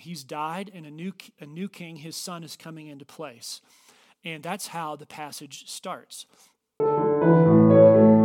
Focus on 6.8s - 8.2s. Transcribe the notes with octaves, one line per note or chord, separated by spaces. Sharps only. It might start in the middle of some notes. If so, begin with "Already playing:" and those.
Already playing: D3 A4
D3
E3 B4
A2
A3 C#5
A3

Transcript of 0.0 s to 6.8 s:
He's died, and a new a new king, his son, is coming into place. And that's how the passage starts.